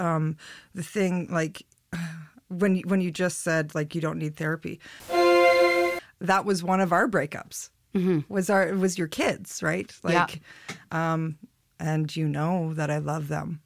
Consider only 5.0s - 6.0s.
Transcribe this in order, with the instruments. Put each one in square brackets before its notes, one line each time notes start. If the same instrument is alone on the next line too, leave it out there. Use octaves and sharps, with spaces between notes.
[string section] F4 C5 F5 C7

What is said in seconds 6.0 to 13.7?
that was one of our breakups. Was our was your kids, right? Mm-hmm. Yeah. Like, um, and you know that I love them.